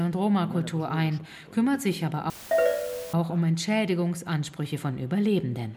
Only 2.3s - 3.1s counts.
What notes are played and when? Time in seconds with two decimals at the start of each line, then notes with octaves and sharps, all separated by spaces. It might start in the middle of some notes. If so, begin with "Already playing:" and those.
2.51 E5
2.58 B4
2.65 D5